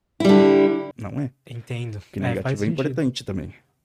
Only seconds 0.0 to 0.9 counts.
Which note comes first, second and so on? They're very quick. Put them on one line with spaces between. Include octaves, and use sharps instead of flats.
E4 G3 D3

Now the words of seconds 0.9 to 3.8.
não é. Entendo. O que é, negativo é importante também.